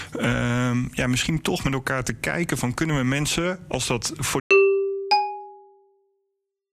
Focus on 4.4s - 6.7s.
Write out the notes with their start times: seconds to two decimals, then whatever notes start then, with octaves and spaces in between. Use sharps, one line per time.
4.51 G4
5.11 G#5